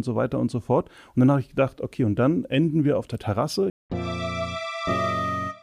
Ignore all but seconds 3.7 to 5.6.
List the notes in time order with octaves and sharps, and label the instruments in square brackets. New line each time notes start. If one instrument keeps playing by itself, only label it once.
[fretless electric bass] F2 A#2 F3 [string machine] E5 D6
[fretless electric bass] F#2 A#2 C#3 [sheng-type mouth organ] D#5